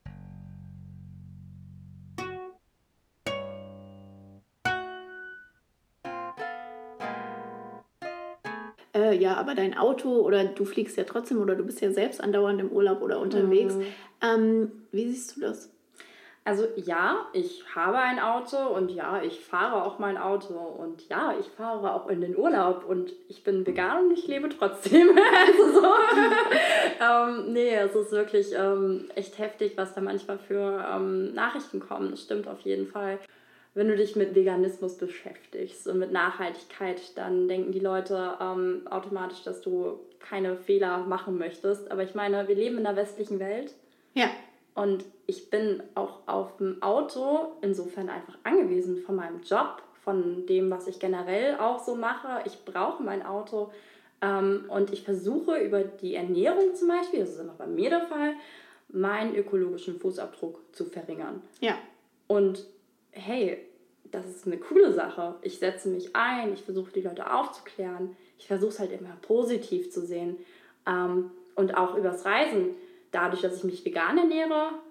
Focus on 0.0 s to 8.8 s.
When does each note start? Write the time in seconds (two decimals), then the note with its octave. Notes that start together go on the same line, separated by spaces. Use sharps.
0.05 F#1
2.18 F#4
3.27 G2 C#5 F7
4.65 F#4 F#6
6.05 A#2 C4 F4
6.37 B3 A4 F5
7.00 A#2 G3 G#3 A#3 B3
8.02 F4 D#5
8.45 A3 B3 G#4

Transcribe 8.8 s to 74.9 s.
äh, ja, aber dein Auto oder du fliegst ja trotzdem oder du bist ja selbst andauernd im Urlaub oder unterwegs. Mhm. Ähm, wie siehst du das? Also ja, ich habe ein Auto und ja, ich fahre auch mein Auto und ja, ich fahre auch in den Urlaub und ich bin vegan und ich lebe trotzdem. also so. ähm, nee, es ist wirklich ähm, echt heftig, was da manchmal für ähm, Nachrichten kommen. Das stimmt auf jeden Fall wenn du dich mit Veganismus beschäftigst und mit Nachhaltigkeit, dann denken die Leute ähm, automatisch, dass du keine Fehler machen möchtest. Aber ich meine, wir leben in der westlichen Welt. Ja. Und ich bin auch auf dem Auto insofern einfach angewiesen von meinem Job, von dem, was ich generell auch so mache. Ich brauche mein Auto. Ähm, und ich versuche über die Ernährung zum Beispiel, das ist immer bei mir der Fall, meinen ökologischen Fußabdruck zu verringern. Ja. Und hey, das ist eine coole Sache. Ich setze mich ein, ich versuche die Leute aufzuklären. Ich versuche es halt immer positiv zu sehen. Ähm, und auch übers Reisen. Dadurch, dass ich mich vegan ernähre,